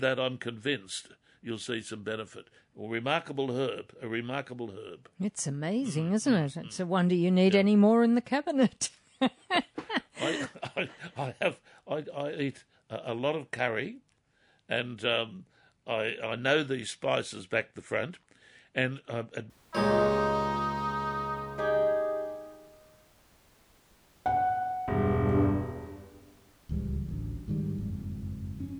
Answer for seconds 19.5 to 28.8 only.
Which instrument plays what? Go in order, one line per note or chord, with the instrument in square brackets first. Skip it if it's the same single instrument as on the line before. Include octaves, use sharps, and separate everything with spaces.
[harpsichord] C#2 G#3 C#5 [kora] A#2 G4 D#5 [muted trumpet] D#4
[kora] D#4 G4 G#4
[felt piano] F#5
[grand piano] E1 [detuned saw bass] G2
[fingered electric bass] D1 C#2 E3 G3
A1 D2
G#2 D#3 G3
F#1 F2 G#2
C#4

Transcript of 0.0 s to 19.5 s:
that, I'm convinced you'll see some benefit. A remarkable herb, a remarkable herb. It's amazing, isn't it? It's a wonder you need yeah. any more in the cabinet. I, I, I, have I, I eat a, a, lot of curry, and um, I I know these spices back the front, and uh, it